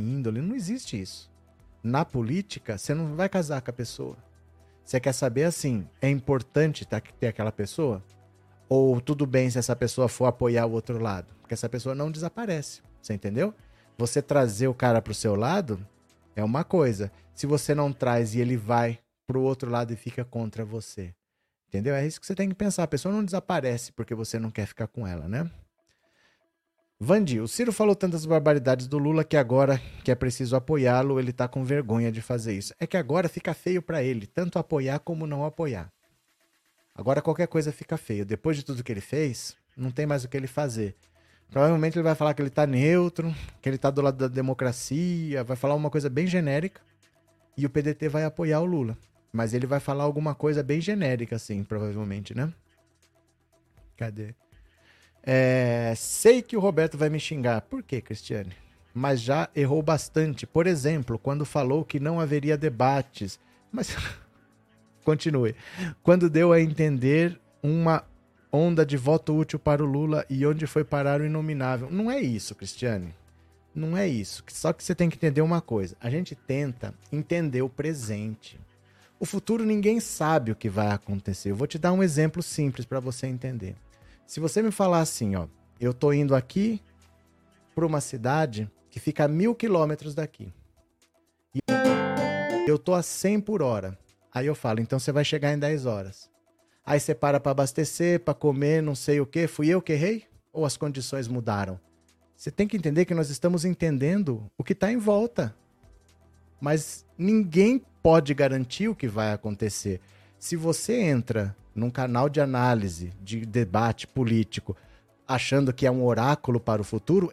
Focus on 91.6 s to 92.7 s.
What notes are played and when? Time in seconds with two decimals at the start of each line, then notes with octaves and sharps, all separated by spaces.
91.68 C4
91.84 G2 D3 C4
92.17 D4
92.50 F4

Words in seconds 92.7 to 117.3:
eu tô a 100 por hora. Aí eu falo, então você vai chegar em 10 horas. Aí você para para abastecer, para comer, não sei o que. Fui eu que errei? Ou as condições mudaram? Você tem que entender que nós estamos entendendo o que está em volta. Mas ninguém pode garantir o que vai acontecer. Se você entra num canal de análise, de debate político, achando que é um oráculo para o futuro,